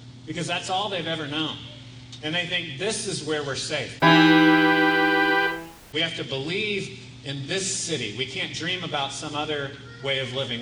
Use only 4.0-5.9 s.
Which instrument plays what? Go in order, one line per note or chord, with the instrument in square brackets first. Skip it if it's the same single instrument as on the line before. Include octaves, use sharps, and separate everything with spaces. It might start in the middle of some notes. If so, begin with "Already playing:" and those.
[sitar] E3 E4 [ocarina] D#4 [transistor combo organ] G4 B4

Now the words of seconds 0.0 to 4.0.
because that's all they've ever known. And they think this is where we're safe.